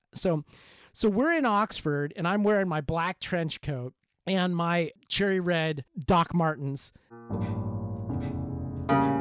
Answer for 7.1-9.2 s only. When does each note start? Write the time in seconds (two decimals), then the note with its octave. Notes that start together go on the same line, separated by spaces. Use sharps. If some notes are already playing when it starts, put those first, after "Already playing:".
Already playing: A#2
7.29 A1 G2 F3 A#3
8.09 F1 E2 C#3
8.89 A2 C#3 G3 A#3 C#4